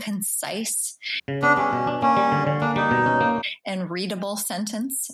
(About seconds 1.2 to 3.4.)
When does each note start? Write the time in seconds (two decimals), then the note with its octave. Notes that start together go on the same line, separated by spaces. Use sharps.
1.28 C#3
1.42 B3 D4
1.57 G3 C#4
1.73 B2
1.87 D4
2.02 A#3 C#4
2.17 G3
2.32 D3
2.47 D3
2.61 A#3 D4
2.76 G3 D#4
2.91 B2
3.06 C#4
3.21 A#3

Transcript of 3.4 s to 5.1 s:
and readable sentence.